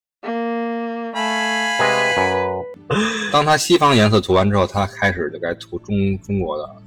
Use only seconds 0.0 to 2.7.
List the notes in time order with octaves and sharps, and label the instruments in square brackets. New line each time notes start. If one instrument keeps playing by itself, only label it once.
[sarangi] A#3
[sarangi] A3 [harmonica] F5 G#5 B5
[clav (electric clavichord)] C3 G#3 [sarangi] B4
[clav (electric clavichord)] F#2